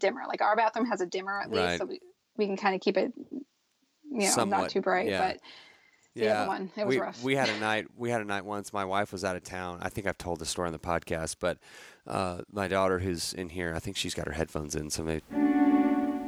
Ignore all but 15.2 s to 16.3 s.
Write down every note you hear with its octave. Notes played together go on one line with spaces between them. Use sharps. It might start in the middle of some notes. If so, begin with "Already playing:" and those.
A3 A#3 C#4 D4 F#4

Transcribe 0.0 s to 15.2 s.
dimmer. Like our bathroom has a dimmer at least, Right. so we we can kind of keep it, you know, Somewhat, not too bright. yeah. But the other one, it was we, rough. we had a night. We had a night once. My wife was out of town. I think I've told the story on the podcast, but uh, my daughter, who's in here, I think she's got her headphones in, so maybe